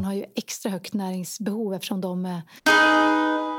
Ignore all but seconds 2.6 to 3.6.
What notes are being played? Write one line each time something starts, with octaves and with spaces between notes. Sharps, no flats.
D#4 G#4 B4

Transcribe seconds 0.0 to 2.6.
har ju extra högt näringsbehov eftersom de är